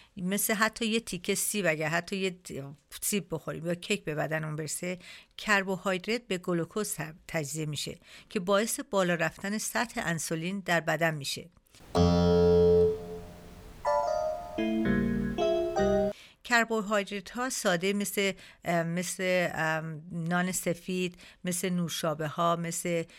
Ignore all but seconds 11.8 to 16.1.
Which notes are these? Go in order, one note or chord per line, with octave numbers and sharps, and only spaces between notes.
F2
D5 F5 A5 B5
D#5 F5
A3 E4
A1 C#3 G3 A#3 G#6
F4 G#4 E5
C2 G3 G4 D#5 G5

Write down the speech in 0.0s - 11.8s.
مثل حتی یه تیکه سیب اگر حتی یه سیب بخوریم یا کیک به بدنمون برسه کربوهیدرات به گلوکوز تجزیه میشه که باعث بالا رفتن سطح انسولین در بدن میشه.